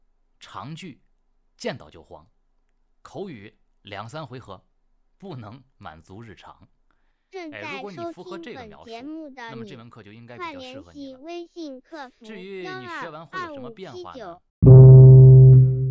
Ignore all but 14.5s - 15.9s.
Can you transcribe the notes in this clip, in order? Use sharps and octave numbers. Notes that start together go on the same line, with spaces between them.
A1 C3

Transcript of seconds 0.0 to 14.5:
长句，见到就慌；口语两三回合，不能满足日常。哎，正在如果你收符合听本这个描述节目的那么这你，门课就应该比快较适联系合你了。微信客服至于幺你学二完会有什么二五七变化呢九？